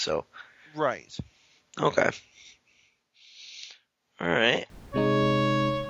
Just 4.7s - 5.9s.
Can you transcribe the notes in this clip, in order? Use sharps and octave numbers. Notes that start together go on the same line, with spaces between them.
C3 G#3 D#4 C#5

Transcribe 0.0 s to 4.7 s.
So Right. okay. All right.